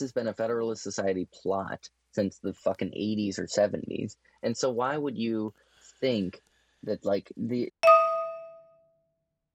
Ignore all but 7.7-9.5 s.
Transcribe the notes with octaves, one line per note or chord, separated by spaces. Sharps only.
E5 D#6